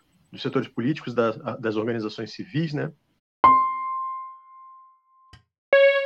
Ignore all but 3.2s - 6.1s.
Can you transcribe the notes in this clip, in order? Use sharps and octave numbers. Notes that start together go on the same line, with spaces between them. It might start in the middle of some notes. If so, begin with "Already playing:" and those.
C6
C#5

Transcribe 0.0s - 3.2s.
dos setores políticos, das, das organizações civis, né?